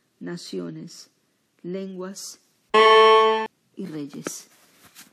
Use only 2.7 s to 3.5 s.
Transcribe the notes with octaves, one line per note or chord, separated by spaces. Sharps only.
A3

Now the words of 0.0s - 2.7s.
naciones, lenguas